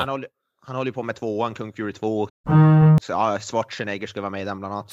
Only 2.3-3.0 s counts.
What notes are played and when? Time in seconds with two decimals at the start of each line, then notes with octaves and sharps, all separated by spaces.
2.48 D#3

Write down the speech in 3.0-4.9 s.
Så, ja, Schwarzenegger ska vara med i den bland annat.